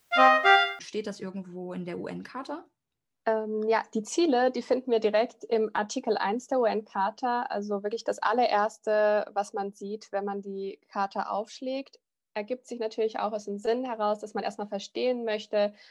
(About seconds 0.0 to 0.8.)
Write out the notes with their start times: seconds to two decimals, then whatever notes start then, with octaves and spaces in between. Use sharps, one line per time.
0.12 F5
0.17 C4 D#5
0.44 G4 F5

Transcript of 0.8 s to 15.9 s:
Steht das irgendwo in der UN-Charta? Ähm, ja, die Ziele, die finden wir direkt im Artikel 1 der UN-Charta. Also wirklich das allererste, was man sieht, wenn man die Charta aufschlägt, ergibt sich natürlich auch aus dem Sinn heraus, dass man erstmal verstehen möchte,